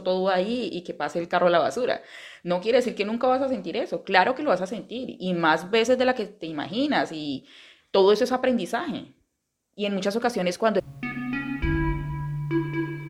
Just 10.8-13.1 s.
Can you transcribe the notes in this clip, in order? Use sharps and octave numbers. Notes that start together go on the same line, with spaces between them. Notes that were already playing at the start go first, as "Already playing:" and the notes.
Already playing: C#3
B3
C#4
D3 E4
E4
E4